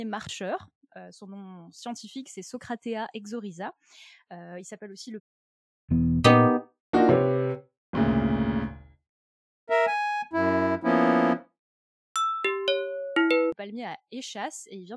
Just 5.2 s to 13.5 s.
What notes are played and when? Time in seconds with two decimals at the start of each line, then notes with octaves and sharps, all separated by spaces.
5.90 E1 E3 B3
6.24 A#2 B3 D#4 G4
6.93 A#3 D4 D#4 F4 F#4
7.09 C3 G4 B4 C#5
7.93 G#1 D2 A#2 C#3
9.70 A#4 E5
9.87 G#5
10.33 F#2 E4
10.84 F3 A#3 B3 C#4 E4
12.16 E6
12.45 G4
12.68 C#5
13.16 E4
13.31 B4